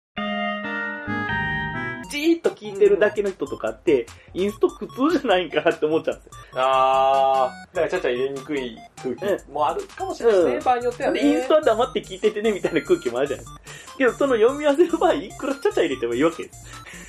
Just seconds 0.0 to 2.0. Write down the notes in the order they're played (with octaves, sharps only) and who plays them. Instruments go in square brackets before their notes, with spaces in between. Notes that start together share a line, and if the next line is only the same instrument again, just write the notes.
[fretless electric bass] G#3 [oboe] D#5 [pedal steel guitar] F5
[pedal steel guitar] D4 [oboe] A#4
[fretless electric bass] G#2 A3 A#3 [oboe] G#4
[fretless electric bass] G#1 D2 G3 [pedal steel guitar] G5 [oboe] A#5
[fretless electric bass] B2 [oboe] E4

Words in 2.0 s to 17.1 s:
じーっと聞いてるだけの人とかって、インスト苦痛じゃないんかなって思っちゃうんですよ。あー、だからちゃちゃ入れにくい空気もあるかもしれないですね、うん場合によってはね。で、インストは黙って聞いててねみたいな空気もあるじゃないですか。けど、その読み合わせの場合、いくらちゃちゃ入れてもいいわけです。